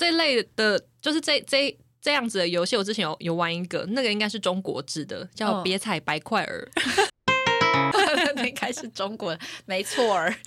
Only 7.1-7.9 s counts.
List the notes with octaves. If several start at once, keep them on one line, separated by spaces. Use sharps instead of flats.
C5
A#4
E4
C#3